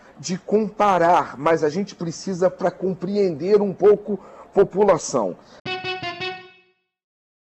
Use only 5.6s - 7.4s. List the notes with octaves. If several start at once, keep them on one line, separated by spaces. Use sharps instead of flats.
F#4
F#4
F4
F#4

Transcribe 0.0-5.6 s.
de comparar, mas a gente precisa para compreender um pouco população.